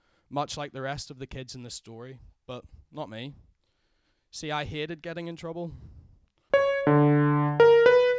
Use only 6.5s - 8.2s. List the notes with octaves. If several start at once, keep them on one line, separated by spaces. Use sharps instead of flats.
C#5
D3
A#4
B4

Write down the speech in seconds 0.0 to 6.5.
much like the rest of the kids in the story, but not me. See, I hated getting in trouble,